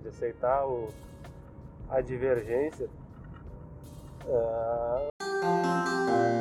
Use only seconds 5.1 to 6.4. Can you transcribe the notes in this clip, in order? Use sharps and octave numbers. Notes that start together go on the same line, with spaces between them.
G4
F3
C4
G4
A#2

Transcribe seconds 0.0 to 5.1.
de aceitar o, a divergência. Uh,